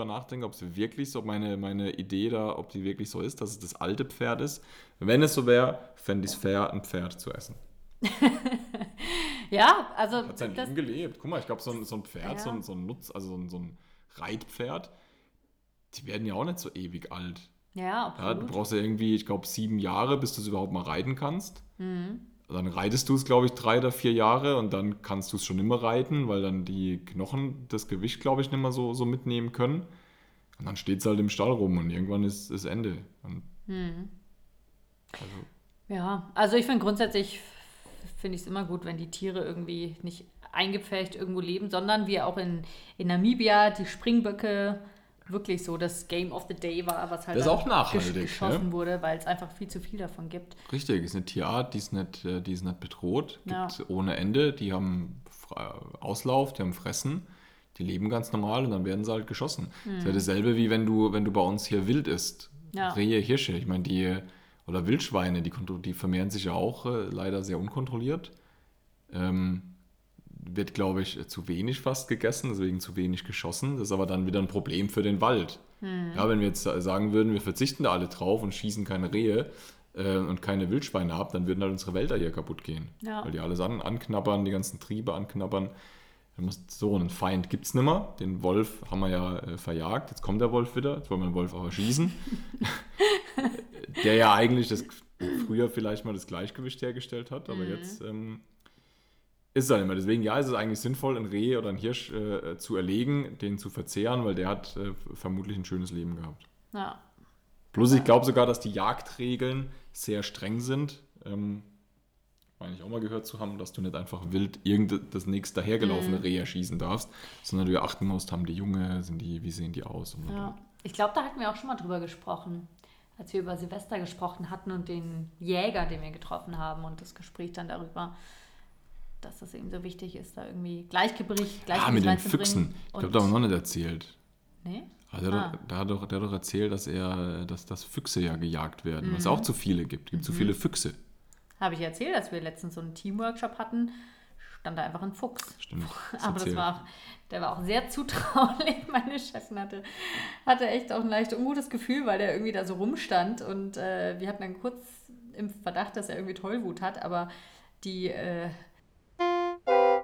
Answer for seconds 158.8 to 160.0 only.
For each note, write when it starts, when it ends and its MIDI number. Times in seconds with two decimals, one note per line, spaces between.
159.20 159.52 65
159.67 159.94 60
159.67 159.94 67
159.67 159.94 71
159.67 159.95 77